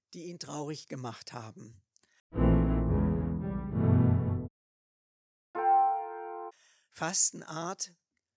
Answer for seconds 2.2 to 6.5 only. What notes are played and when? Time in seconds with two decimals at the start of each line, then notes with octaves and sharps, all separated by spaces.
2.35 A#1 A#2 D#3 E3 A3 C4
2.86 E2 C#3 G#3
3.37 B1 G3
3.70 F#1 G2 B2 E3 A3
5.55 F4 A4 A#4 G5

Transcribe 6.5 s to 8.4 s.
Fastenart,